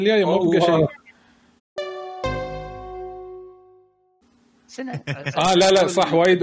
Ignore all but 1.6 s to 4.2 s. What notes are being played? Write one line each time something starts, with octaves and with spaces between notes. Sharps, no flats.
F#4 D5
G#1 C5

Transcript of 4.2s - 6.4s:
سنة. آه لا لا صح وايد